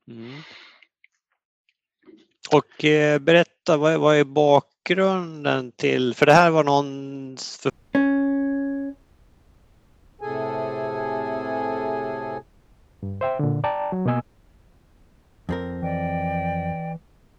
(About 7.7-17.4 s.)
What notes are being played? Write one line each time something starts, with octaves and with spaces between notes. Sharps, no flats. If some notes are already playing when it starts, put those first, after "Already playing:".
C#4
A2 C3 G#4 A4 G#5
G2
C5 E5 G5
A#2 D3
D5 G5 A5 A#5
F#3
B2 A#3 B3 D#5 G#5 E6
F2 C4 A#4
E3 D5 D#5 G5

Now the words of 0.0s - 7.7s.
Mm. Och eh, berätta, vad är, vad är bakgrunden till, för det här var någon för